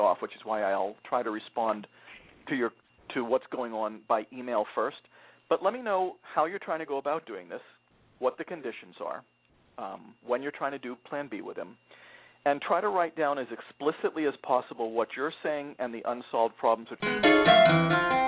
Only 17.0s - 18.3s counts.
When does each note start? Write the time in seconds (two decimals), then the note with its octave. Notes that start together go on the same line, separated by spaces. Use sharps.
17.02 G#3 B3
17.23 D#4 F4 G#4 A4 C#5 D#5
17.45 F#2 F3 A3 B3 E5 F5
17.65 F2 E3
17.90 F3 F4
18.10 C4